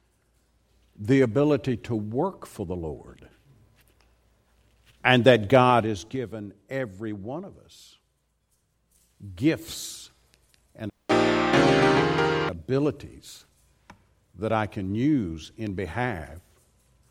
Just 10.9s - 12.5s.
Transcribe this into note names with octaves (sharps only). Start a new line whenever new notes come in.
A#1 A#2 F3 D#4 G4
C#2 C3 D#3 C#4 F4
D#4 G4
D#4 G4
F2 D#3 F4 G#4
G#4
G4 A#4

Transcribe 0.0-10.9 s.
the ability to work for the Lord. And that God has given every one of us gifts and